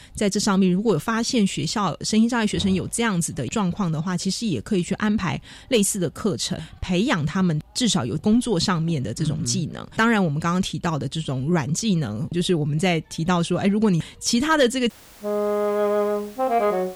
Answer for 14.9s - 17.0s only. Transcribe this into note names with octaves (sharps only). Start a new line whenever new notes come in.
G#3
C4
A#3
G#3
F#3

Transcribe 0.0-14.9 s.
在这上面如果有发现学校身心障碍学生有这样子的状况的话，其实也可以去安排类似的课程，培养他们至少有工作上面的这种技能。当然，我们刚刚提到的这种软技能，就是我们在提到说，哎，如果你其他的这个。